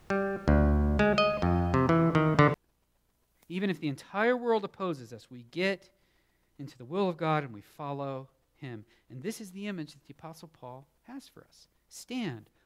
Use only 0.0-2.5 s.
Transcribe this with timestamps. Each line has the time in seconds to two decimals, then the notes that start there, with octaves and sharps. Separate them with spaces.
0.10 G3
0.48 D2
0.99 G#3
1.18 D#5
1.42 F2
1.74 C3
1.89 E3
2.15 D#3
2.39 D3